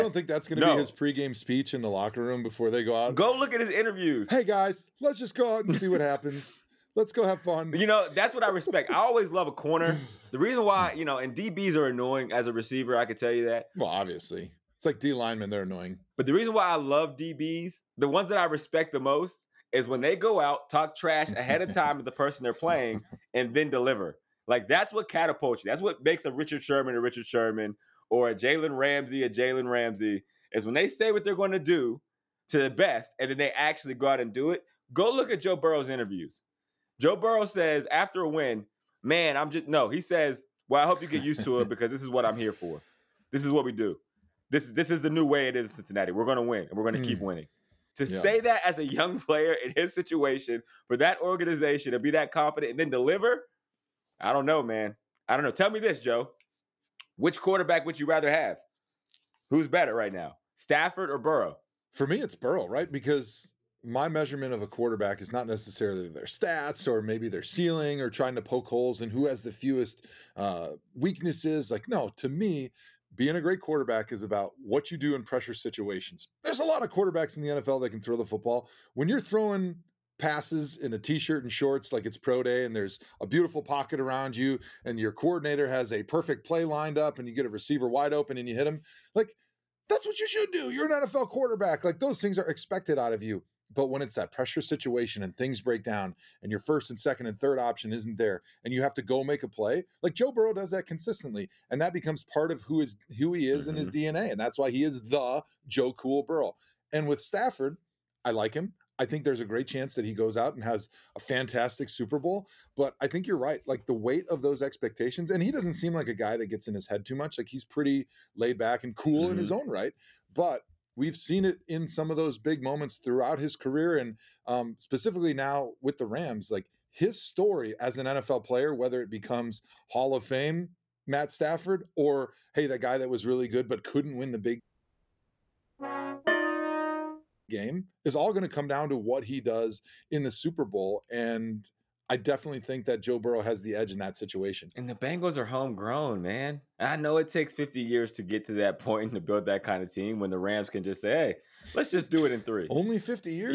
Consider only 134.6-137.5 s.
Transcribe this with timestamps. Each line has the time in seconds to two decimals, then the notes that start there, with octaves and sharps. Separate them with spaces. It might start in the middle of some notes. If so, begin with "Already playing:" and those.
135.80 B2 C#4
136.27 D#4 F4 D5 D#5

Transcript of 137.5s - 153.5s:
game is all going to come down to what he does in the Super Bowl. And I definitely think that Joe Burrow has the edge in that situation. And the Bengals are homegrown, man. I know it takes 50 years to get to that point and to build that kind of team when the Rams can just say, hey, let's just do it in three. Only 50 years?